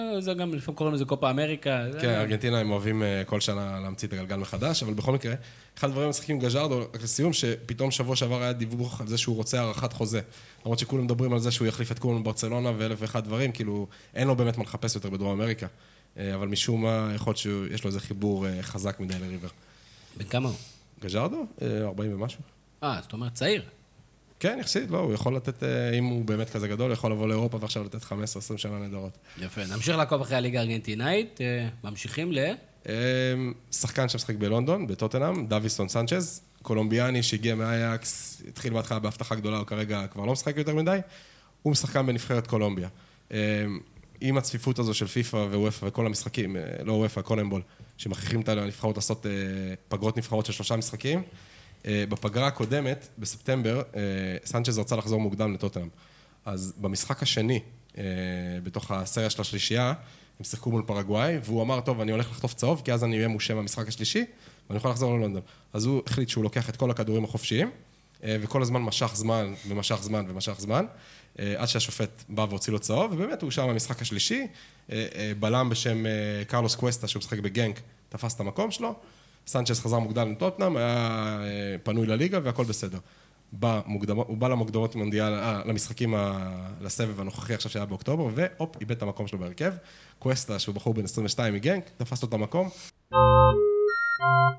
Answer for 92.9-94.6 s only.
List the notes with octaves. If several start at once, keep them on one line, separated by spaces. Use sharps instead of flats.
D2 B2 C5 A5 C6 D#6
G#4
F6 A#6
C3 F5 C6 F6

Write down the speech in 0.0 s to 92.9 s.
זה גם לפעמים קוראים לזה קופה אמריקה. זה- כן, ארגנטינה הם אוהבים אה, כל שנה להמציא את הגלגל מחדש, אבל בכל מקרה, אחד הדברים המשחקים עם גז'רדו, רק לסיום, שפתאום שבוע שעבר היה דיווח על זה שהוא רוצה הארכת חוזה. למרות שכולם מדברים על זה שהוא יחליף את כולם בברצלונה ואלף ואחד דברים, כאילו, אין לו באמת מה לחפש יותר בדרום אמריקה. אה, אבל משום מה, יכול להיות שיש לו איזה חיבור אה, חזק מדי לריבר. בן כמה הוא? גז'רדו? אה, 40 ומשהו. אה, זאת אומרת צעיר. כן, יחסית, לא, הוא יכול לתת, אה, אם הוא באמת כזה גדול, הוא יכול לבוא לאירופה ועכשיו לתת 15-20 שנה נהדרות. יפה. נמשיך לעקוב אחרי הליגה הארגנטינאית. אה, ממשיכים ל... אמ, שחקן שמשחק בלונדון, בטוטנאם, דוויסון סנצ'ז, קולומביאני שהגיע מאייקס, התחיל בהתחלה בהבטחה גדולה, הוא כרגע כבר לא משחק יותר מדי, הוא משחקן בנבחרת קולומביה. אמ, עם הצפיפות הזו של פיפא ווופא וכל המשחקים, אה, לא וופא, קולמבול, שמכריחים את הנבחרות לעשות פגרות נבחרות של שלושה משחקים, בפגרה הקודמת, בספטמבר, אה, סנצ'ז רצה לחזור מוקדם לטוטנאם. אז במשחק השני, אה, בתוך הסריה של השלישייה, הם שיחקו מול פרגוואי, והוא אמר, טוב, אני הולך לחטוף צהוב, כי אז אני אהיה מושה במשחק השלישי, ואני יכול לחזור ללונדון. אז הוא החליט שהוא לוקח את כל הכדורים החופשיים, אה, וכל הזמן משך זמן, ומשך זמן, ומשך זמן, אה, עד שהשופט בא והוציא לו צהוב, ובאמת הוא שם במשחק השלישי, אה, אה, בלם בשם אה, קרלוס קווסטה, שהוא משחק בגנק, תפס את המקום שלו, סנצ'ס חזר מוקדם לטוטנאם, היה אה, פנוי לליגה והכל בסדר. במוקדמות, הוא בא למוקדמות מונדיאל, אה, למשחקים, ה, לסבב הנוכחי עכשיו שהיה באוקטובר, והופ, איבד את המקום שלו בהרכב. קווסטה, שהוא בחור בן 22 מגנק, תפס לו את המקום,